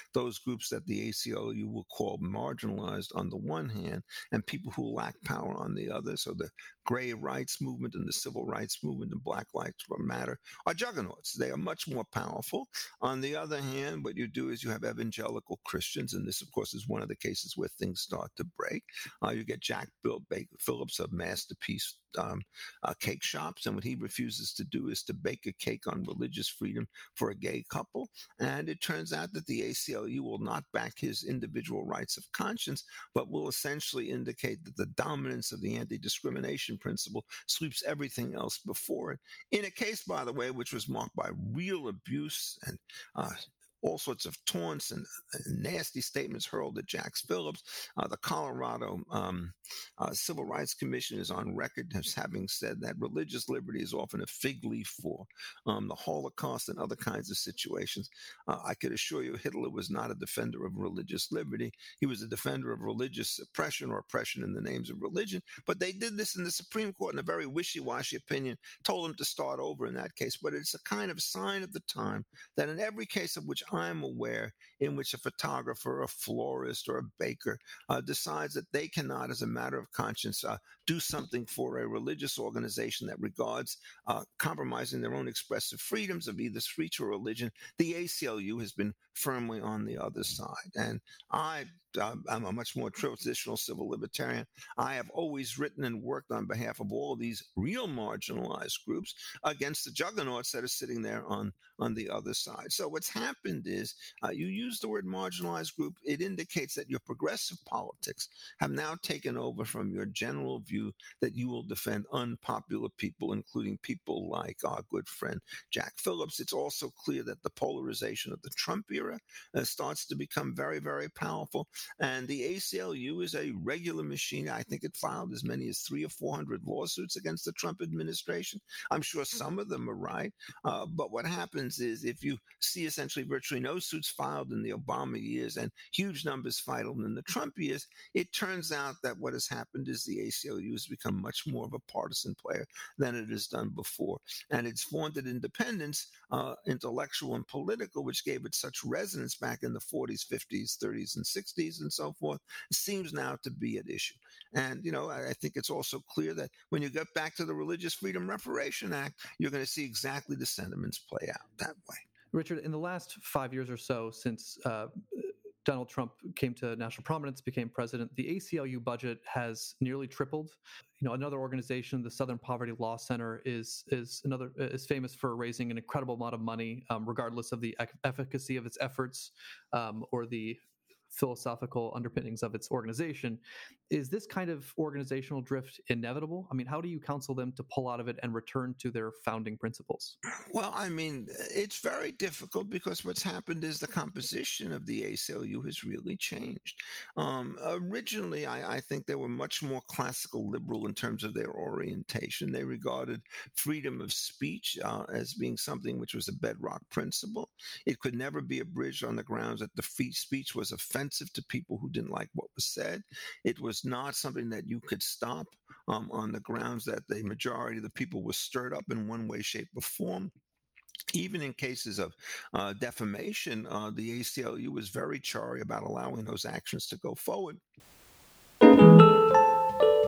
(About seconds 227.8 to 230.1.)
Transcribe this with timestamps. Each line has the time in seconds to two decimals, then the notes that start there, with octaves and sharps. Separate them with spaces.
228.61 A#3 C#4 D#4 G#4 A4 B4
228.78 E3 G#3 G#4 B4
228.99 A4 E6
229.31 C5 A5
229.80 A4 B4 D5